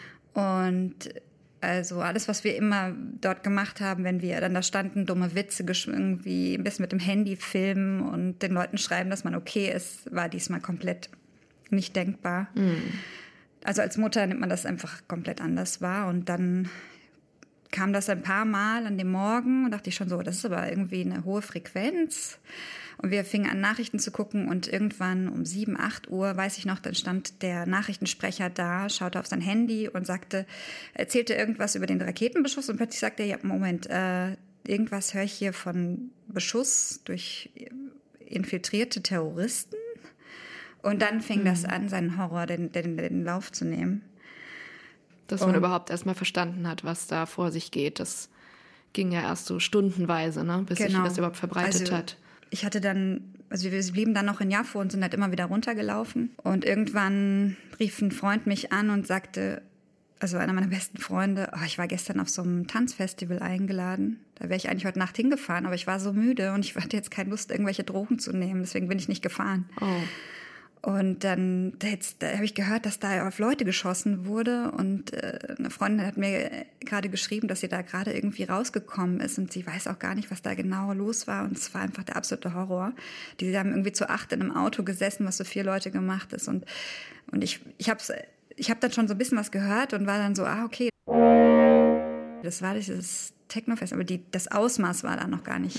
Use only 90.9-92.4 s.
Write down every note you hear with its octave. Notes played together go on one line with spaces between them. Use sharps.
D#2 A#3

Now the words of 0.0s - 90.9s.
Und also alles, was wir immer dort gemacht haben, wenn wir dann da standen, dumme Witze irgendwie ein bisschen mit dem Handy filmen und den Leuten schreiben, dass man okay ist, war diesmal komplett nicht denkbar. Mhm. Also als Mutter nimmt man das einfach komplett anders wahr. Und dann kam das ein paar Mal an dem Morgen und dachte ich schon so, das ist aber irgendwie eine hohe Frequenz. Und wir fingen an, Nachrichten zu gucken und irgendwann um sieben, acht Uhr, weiß ich noch, dann stand der Nachrichtensprecher da, schaute auf sein Handy und sagte, erzählte irgendwas über den Raketenbeschuss und plötzlich sagte er, ja, Moment, äh, irgendwas höre ich hier von Beschuss durch infiltrierte Terroristen. Und dann fing mhm. das an, seinen Horror, den, den, den Lauf zu nehmen. Dass man überhaupt erstmal verstanden hat, was da vor sich geht. Das ging ja erst so stundenweise, ne, bis genau. sich das überhaupt verbreitet also, hat. Ich hatte dann, also wir blieben dann noch in Jaffo und sind halt immer wieder runtergelaufen. Und irgendwann rief ein Freund mich an und sagte, also einer meiner besten Freunde, oh, ich war gestern auf so einem Tanzfestival eingeladen. Da wäre ich eigentlich heute Nacht hingefahren, aber ich war so müde und ich hatte jetzt keine Lust, irgendwelche Drogen zu nehmen. Deswegen bin ich nicht gefahren. Oh. Und dann da, da habe ich gehört, dass da auf Leute geschossen wurde. Und äh, eine Freundin hat mir gerade geschrieben, dass sie da gerade irgendwie rausgekommen ist und sie weiß auch gar nicht, was da genau los war. Und es war einfach der absolute Horror. Die haben irgendwie zu acht in einem Auto gesessen, was so vier Leute gemacht ist. Und und ich ich habe ich hab dann schon so ein bisschen was gehört und war dann so, ah okay,